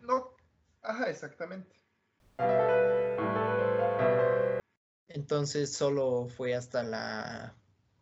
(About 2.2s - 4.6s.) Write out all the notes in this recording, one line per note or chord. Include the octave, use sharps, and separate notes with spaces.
B2 G3 F5
E5
A4
B4
A2 G3
A4
B4
C5
F5
B2 G3 E5
C5